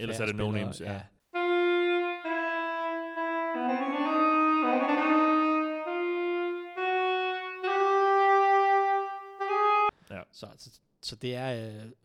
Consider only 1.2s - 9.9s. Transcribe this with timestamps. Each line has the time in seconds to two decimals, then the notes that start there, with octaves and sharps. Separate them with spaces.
1.35 F4
2.25 E4
3.16 E4
3.55 B3
3.68 C4
3.80 C#4
3.93 D4
4.06 D#4
4.63 B3
4.71 C4
4.80 C#4
4.88 D4
4.97 D#4
5.87 F4
6.77 F#4
7.63 F#4
7.68 G4
9.40 G4
9.49 G#4